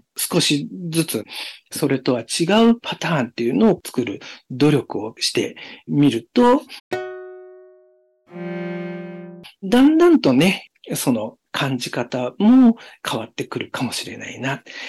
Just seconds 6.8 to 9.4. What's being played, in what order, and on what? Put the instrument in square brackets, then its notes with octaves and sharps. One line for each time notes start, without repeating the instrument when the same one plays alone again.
[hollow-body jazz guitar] F#4 D#5
[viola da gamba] F3 G3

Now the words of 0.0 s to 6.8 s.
少しずつ、それとは違うパターンっていうのを作る努力をしてみると、